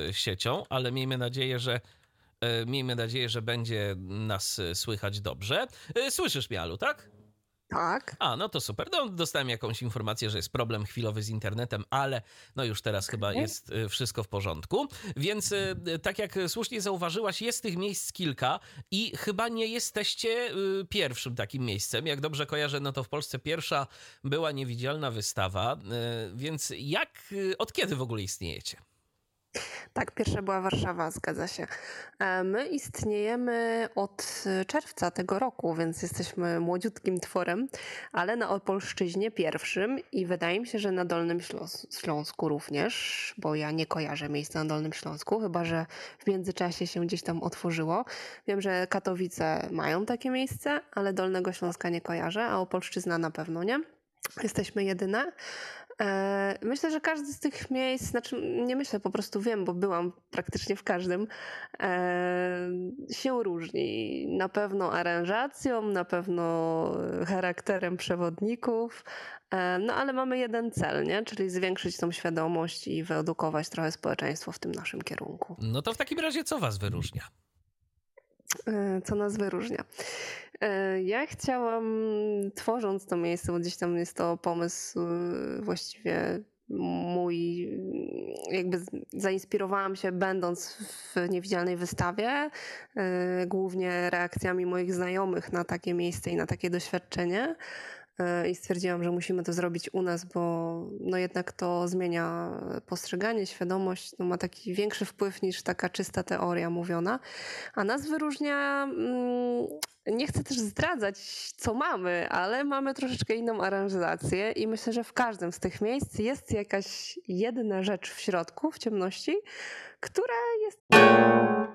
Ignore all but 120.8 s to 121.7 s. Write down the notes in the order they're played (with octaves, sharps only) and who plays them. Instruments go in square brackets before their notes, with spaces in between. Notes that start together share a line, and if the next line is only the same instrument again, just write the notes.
[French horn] A#2 [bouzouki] G#3 F#5 G5 [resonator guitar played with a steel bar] A3 C#5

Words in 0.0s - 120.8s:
siecią, ale miejmy nadzieję, że e, miejmy nadzieję, że będzie nas słychać dobrze. E, słyszysz mnie, Alu, tak? Tak. A, no to super. No, dostałem jakąś informację, że jest problem chwilowy z internetem, ale no już teraz chyba jest y, wszystko w porządku. Więc y, tak jak słusznie zauważyłaś, jest tych miejsc kilka i chyba nie jesteście y, pierwszym takim miejscem. Jak dobrze kojarzę, no to w Polsce pierwsza była niewidzialna wystawa. Więc jak, od kiedy w ogóle istniejecie? Tak, pierwsza była Warszawa, zgadza się. E, my istniejemy od czerwca tego roku, więc jesteśmy młodziutkim tworem, ale na Opolszczyźnie pierwszym i wydaje mi się, że na Dolnym Śląsku również, bo ja nie kojarzę miejsca na Dolnym Śląsku, chyba że w międzyczasie się gdzieś tam otworzyło. Wiem, że Katowice mają takie miejsce, ale Dolnego Śląska nie kojarzę, a Opolszczyzna na pewno nie. Jesteśmy jedyne. E, myślę, że każdy z tych miejsc, znaczy nie myślę, po prostu wiem, bo byłam praktycznie w każdym, e, się różni. Na pewno aranżacją, na pewno charakterem przewodników, e, no ale mamy jeden cel, nie? czyli zwiększyć tą świadomość i wyedukować trochę społeczeństwo w tym naszym kierunku. No to w takim razie co was wyróżnia? Co nas wyróżnia? E, ja chciałam, tworząc to miejsce, bo gdzieś tam jest to pomysł e, właściwie mój, jakby zainspirowałam się będąc w niewidzialnej wystawie, e, głównie reakcjami moich znajomych na takie miejsce i na takie doświadczenie. I stwierdziłam, że musimy to zrobić u nas, bo no jednak to zmienia postrzeganie, świadomość, no ma taki większy wpływ niż taka czysta teoria mówiona. A nas wyróżnia mm, nie chcę też zdradzać, co mamy, ale mamy troszeczkę inną aranżację i myślę, że w każdym z tych miejsc jest jakaś jedna rzecz w środku, w ciemności, która jest